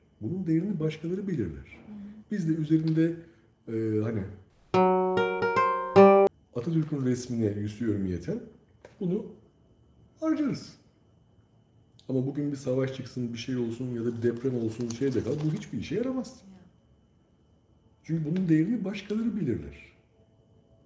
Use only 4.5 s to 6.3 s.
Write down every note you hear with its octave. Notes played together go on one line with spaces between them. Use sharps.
F#3
A#4
A#4
C5
G3 D5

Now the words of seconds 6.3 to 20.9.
Atatürk'ün resmine yüzü örmeyeten bunu harcarız. Ama bugün bir savaş çıksın, bir şey olsun ya da bir deprem olsun şey de kal. Bu hiçbir işe yaramaz. Ya. Çünkü bunun değerini başkaları belirler.